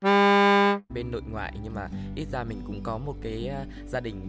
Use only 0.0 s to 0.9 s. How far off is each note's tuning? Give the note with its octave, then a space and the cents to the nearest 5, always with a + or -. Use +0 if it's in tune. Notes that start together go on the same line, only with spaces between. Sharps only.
G3 +40